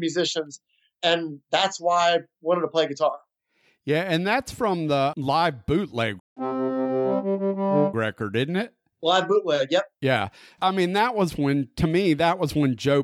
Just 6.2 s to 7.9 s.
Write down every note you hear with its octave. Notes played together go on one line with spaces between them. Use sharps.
C3 C4
C3
C3
C3
G3
G3
G3
G3
D3